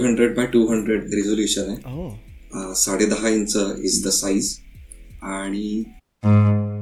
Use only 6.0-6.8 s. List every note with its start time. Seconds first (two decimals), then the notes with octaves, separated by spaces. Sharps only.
6.23 G#2